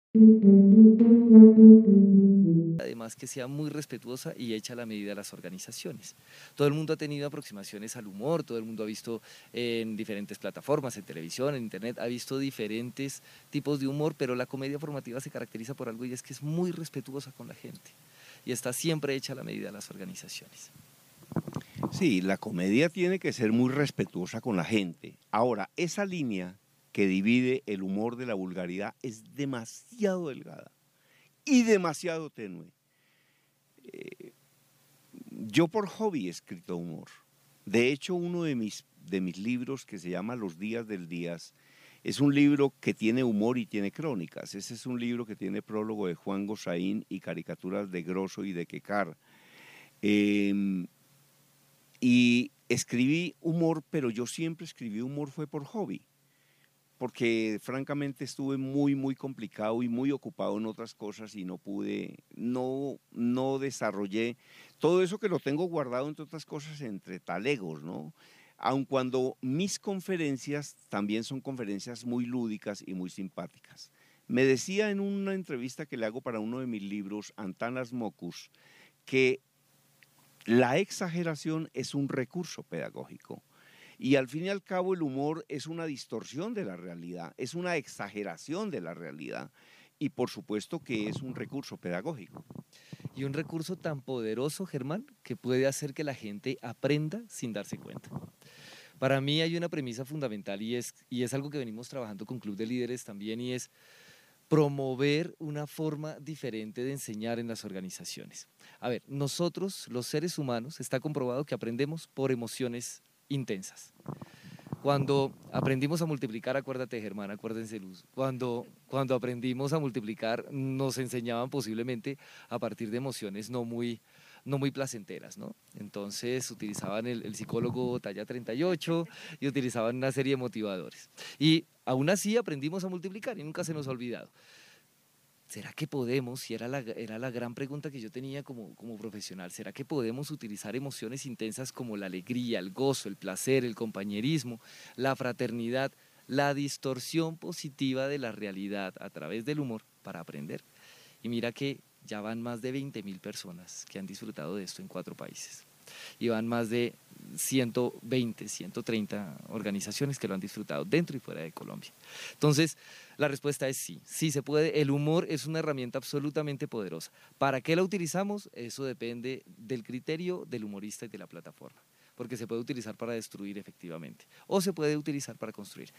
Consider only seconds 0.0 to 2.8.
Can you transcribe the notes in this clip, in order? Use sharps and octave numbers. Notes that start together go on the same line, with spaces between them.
A3
G3
A3
A#3
A3
A3
G3
G3
E3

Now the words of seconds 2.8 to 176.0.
además que sea muy respetuosa y hecha a la medida de las organizaciones. Todo el mundo ha tenido aproximaciones al humor, todo el mundo ha visto en diferentes plataformas, en televisión, en internet, ha visto diferentes tipos de humor, pero la comedia formativa se caracteriza por algo y es que es muy respetuosa con la gente y está siempre hecha a la medida de las organizaciones. Sí, la comedia tiene que ser muy respetuosa con la gente. Ahora, esa línea que divide el humor de la vulgaridad es demasiado delgada y demasiado tenue. Eh, yo por hobby he escrito humor. De hecho, uno de mis, de mis libros que se llama Los días del días es un libro que tiene humor y tiene crónicas. Ese es un libro que tiene prólogo de Juan Gosaín y caricaturas de Grosso y de Quecar. Em, y escribí humor, pero yo siempre escribí humor fue por hobby porque francamente estuve muy, muy complicado y muy ocupado en otras cosas y no pude, no, no desarrollé todo eso que lo tengo guardado, entre otras cosas, entre talegos, ¿no? Aun cuando mis conferencias también son conferencias muy lúdicas y muy simpáticas. Me decía en una entrevista que le hago para uno de mis libros, Antanas Mocus, que la exageración es un recurso pedagógico y al fin y al cabo el humor es una distorsión de la realidad, es una exageración de la realidad y por supuesto que es un recurso pedagógico. Y un recurso tan poderoso, Germán, que puede hacer que la gente aprenda sin darse cuenta. Para mí hay una premisa fundamental y es, y es algo que venimos trabajando con Club de Líderes también y es promover una forma diferente de enseñar en las organizaciones. A ver, nosotros, los seres humanos, está comprobado que aprendemos por emociones intensas. Cuando aprendimos a multiplicar, acuérdate Germán, acuérdense Luz, cuando, cuando aprendimos a multiplicar nos enseñaban posiblemente a partir de emociones no muy, no muy placenteras, ¿no? Entonces utilizaban el, el, psicólogo talla 38 y utilizaban una serie de motivadores. Y aún así aprendimos a multiplicar y nunca se nos ha olvidado. ¿Será que podemos, y era la, era la gran pregunta que yo tenía como, como profesional, ¿será que podemos utilizar emociones intensas como la alegría, el gozo, el placer, el compañerismo, la fraternidad la distorsión positiva de la realidad a través del humor para aprender. Y mira que ya van más de 20 mil personas que han disfrutado de esto en cuatro países. Y van más de 120, 130 organizaciones que lo han disfrutado dentro y fuera de Colombia. Entonces, la respuesta es sí, sí se puede. El humor es una herramienta absolutamente poderosa. ¿Para qué la utilizamos? Eso depende del criterio del humorista y de la plataforma porque se puede utilizar para destruir efectivamente o se puede utilizar para construir.